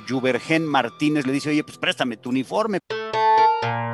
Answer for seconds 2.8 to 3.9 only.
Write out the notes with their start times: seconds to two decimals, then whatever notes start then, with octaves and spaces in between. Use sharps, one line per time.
2.90 A3
3.13 A3
3.38 A#4
3.62 A#2